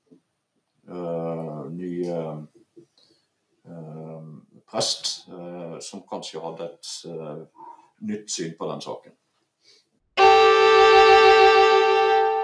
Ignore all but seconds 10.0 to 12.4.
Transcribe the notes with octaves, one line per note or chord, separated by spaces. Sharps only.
G4 A4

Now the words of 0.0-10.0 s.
uh, ny prest, som kanskje hadde et nytt syn på den saken.